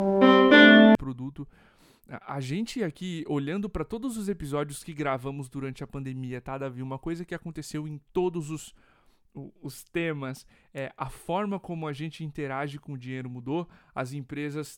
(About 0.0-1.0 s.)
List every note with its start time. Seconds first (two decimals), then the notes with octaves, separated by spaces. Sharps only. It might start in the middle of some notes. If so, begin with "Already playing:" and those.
Already playing: G3
0.21 C4
0.51 A3 D4